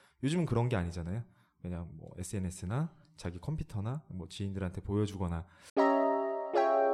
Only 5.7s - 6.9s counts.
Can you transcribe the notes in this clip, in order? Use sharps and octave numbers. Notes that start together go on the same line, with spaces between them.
C#4 G4 C#5 D#5 E5 A#5
F4 G#4 C#5 E5 G5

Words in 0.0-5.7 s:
요즘은 그런 게 아니잖아요. 그냥 뭐 SNS나 자기 컴퓨터나 뭐 지인들한테 보여주거나